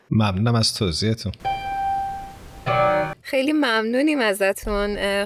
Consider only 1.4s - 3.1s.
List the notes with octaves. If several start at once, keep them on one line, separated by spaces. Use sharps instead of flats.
G5
D#3 F#3 D5